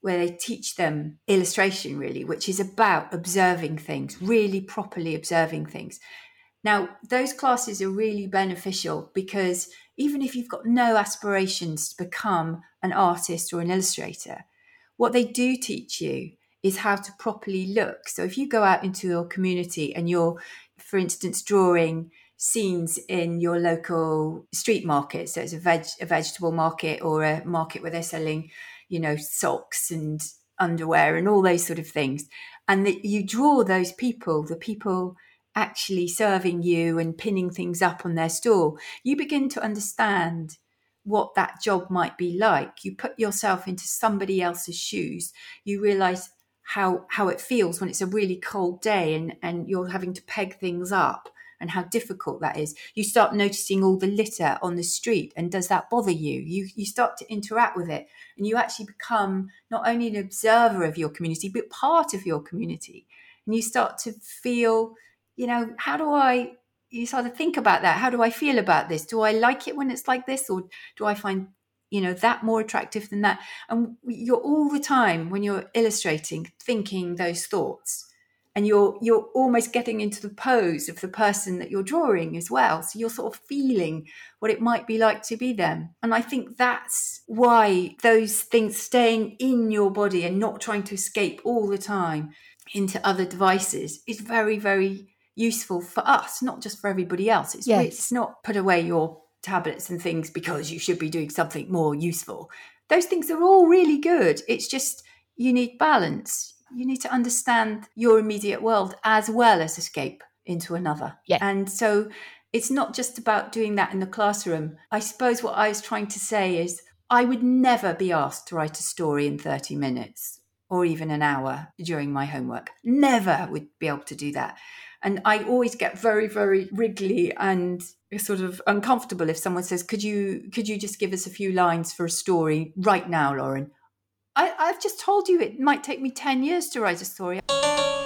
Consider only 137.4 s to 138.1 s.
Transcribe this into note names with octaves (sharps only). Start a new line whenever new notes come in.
C#4
D4
C#4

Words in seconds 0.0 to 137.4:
where they teach them illustration, really, which is about observing things, really properly observing things. Now, those classes are really beneficial because even if you've got no aspirations to become an artist or an illustrator, what they do teach you is how to properly look. So if you go out into your community and you're, for instance, drawing scenes in your local street market. So it's a veg a vegetable market or a market where they're selling, you know, socks and underwear and all those sort of things. And that you draw those people, the people actually serving you and pinning things up on their store, you begin to understand what that job might be like. You put yourself into somebody else's shoes. You realize how how it feels when it's a really cold day and, and you're having to peg things up and how difficult that is. You start noticing all the litter on the street, and does that bother you? You you start to interact with it, and you actually become not only an observer of your community, but part of your community. And you start to feel, you know, how do I? You start to think about that. How do I feel about this? Do I like it when it's like this, or do I find you know that more attractive than that and you're all the time when you're illustrating thinking those thoughts and you're you're almost getting into the pose of the person that you're drawing as well. So you're sort of feeling what it might be like to be them. And i think that's why those things staying in your body and not trying to escape all the time into other devices is very very useful for us not just for everybody else. It's, yes. it's not put away your tablets and things because you should be doing something more useful. Those things are all really good. It's just you need balance you need to understand your immediate world as well as escape into another. Yeah. And so it's not just about doing that in the classroom. I suppose what I was trying to say is I would never be asked to write a story in 30 minutes or even an hour during my homework. Never would be able to do that. And I always get very, very wriggly and sort of uncomfortable if someone says, Could you could you just give us a few lines for a story right now, Lauren? I, have just told you it might take me 10 years to write a story.